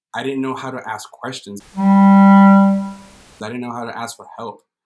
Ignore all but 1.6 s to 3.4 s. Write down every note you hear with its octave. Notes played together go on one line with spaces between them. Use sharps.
G3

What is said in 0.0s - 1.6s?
I didn't know how to ask questions.